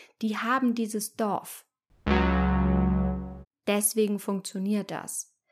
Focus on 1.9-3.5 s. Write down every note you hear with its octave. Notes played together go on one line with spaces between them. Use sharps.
C#2 F#3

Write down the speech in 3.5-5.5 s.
Deswegen funktioniert das.